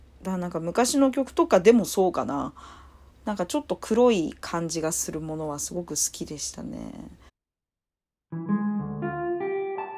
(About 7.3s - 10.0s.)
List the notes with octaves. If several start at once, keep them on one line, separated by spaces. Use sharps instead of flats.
E3
G#3
D2
F4
G4
A5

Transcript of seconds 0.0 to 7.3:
うだからなんか昔の曲とかでもそうかななんかちょっと黒い感じがするものはすごく好きでしたね。